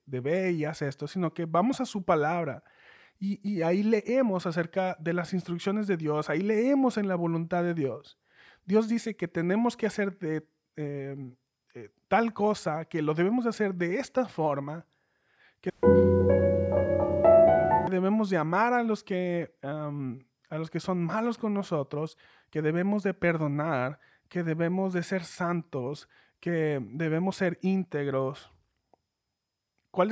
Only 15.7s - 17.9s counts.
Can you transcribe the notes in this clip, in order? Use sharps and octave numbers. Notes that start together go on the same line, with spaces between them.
F#2 E3 G3 B4
B4
C#5
D5
C#5
D5
E5
F#5
A5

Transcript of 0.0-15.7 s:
de ve y esto, sino que vamos a su palabra y, ahí leemos acerca de las instrucciones de Dios, ahí leemos en la voluntad de Dios. Dios dice que tenemos que hacer de em, eh, tal cosa, que lo debemos hacer de esta forma, que